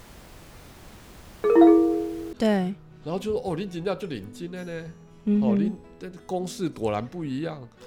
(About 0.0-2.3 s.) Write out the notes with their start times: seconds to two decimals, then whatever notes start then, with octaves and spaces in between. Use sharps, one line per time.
1.44 G#4
1.50 A#4
1.55 E4
1.61 F5
1.67 G#4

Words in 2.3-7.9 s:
对。然后就说：“哦，林锦亮就领金了呢。”哦，你的公式果然不一样。